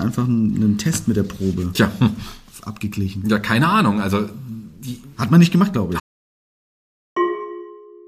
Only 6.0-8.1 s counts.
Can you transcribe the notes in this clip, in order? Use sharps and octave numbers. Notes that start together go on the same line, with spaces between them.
F4 G#4 C6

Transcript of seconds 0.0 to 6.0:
einfach einen, einen Test mit der Probe Tja, abgeglichen? ja, keine Ahnung. Also die, Hat man nicht gemacht, glaube ich.